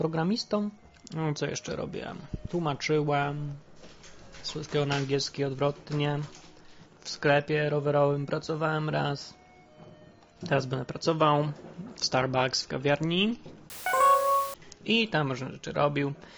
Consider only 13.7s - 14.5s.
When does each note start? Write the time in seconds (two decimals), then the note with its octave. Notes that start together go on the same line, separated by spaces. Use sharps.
13.86 F#5
13.93 C5
14.00 C#5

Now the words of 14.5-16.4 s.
i tam różne rzeczy robił.